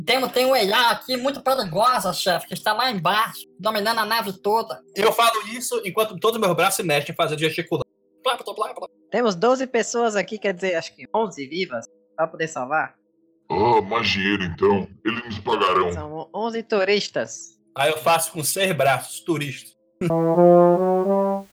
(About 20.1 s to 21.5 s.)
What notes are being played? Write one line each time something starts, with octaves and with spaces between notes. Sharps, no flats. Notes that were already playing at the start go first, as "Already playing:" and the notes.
Already playing: E3
F3
F#3
G3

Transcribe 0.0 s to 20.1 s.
Temos, tem um AI aqui muito perigosa, chefe, que está lá embaixo, dominando a nave toda. Eu falo isso enquanto todos os meus braços se mexem fazendo gesticulando. Plá, plá, plá, plá. Temos 12 pessoas aqui, quer dizer, acho que 11 vivas, pra poder salvar. Ah, mais dinheiro então. Eles nos pagarão. São 11 turistas. Aí eu faço com seis braços, turista.